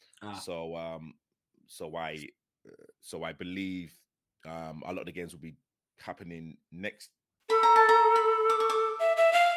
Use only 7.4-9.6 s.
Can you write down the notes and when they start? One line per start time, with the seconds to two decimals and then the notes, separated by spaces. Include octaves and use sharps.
7.50 A4 B5
7.63 A#5
7.76 A5
7.89 A#5
8.16 B5
8.50 D6
8.60 C#6
8.70 D6
8.99 E5
9.17 E5
9.33 F5